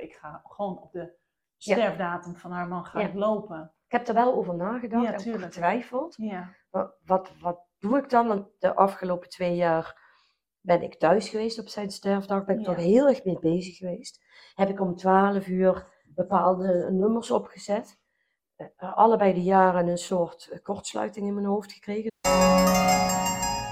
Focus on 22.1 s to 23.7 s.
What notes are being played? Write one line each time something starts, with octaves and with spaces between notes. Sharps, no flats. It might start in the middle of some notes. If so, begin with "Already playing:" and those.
C#3 F#3 C#4 G#5
G#5
F#5
D#5
F5
F#5
G#5
A#5
A#5
G#5